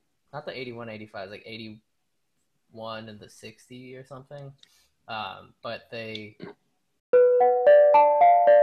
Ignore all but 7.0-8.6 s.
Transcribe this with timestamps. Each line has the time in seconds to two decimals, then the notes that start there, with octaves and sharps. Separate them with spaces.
7.13 B4
7.40 F#5
7.67 D5
7.94 A5
8.21 F5
8.47 D5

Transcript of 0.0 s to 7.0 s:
not the 81 85 like 81 and the 60 or something um, but they